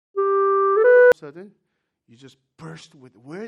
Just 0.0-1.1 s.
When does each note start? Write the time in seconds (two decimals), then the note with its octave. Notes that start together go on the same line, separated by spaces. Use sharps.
0.17 G4
0.77 A4
0.84 B4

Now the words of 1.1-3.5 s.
a sudden, you just burst with where